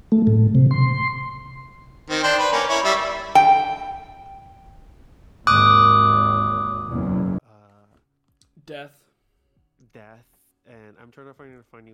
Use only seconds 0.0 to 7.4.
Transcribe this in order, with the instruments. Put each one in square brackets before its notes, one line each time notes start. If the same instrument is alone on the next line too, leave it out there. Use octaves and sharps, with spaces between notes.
[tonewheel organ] A3
A2
C3
C6
[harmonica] D#3 C4
D4 C5 G5
B4
A#3 C#4
E4 C#5
G3 E5
[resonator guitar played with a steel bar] G5
[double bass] G#1 D#2 [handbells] D6 D#6 F#6
[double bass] F#1 E2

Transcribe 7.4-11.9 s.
uh Death. death, and I'm trying to find a funny